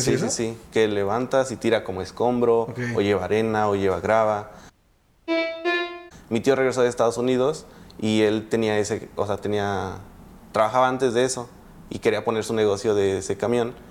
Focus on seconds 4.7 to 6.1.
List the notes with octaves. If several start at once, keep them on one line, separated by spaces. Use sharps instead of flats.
E4
F4